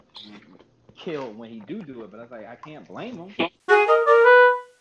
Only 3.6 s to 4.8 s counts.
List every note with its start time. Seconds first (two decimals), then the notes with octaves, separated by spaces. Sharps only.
3.69 F#4 G#4
3.87 A#4 D#5
4.07 A#4 D5
4.25 B4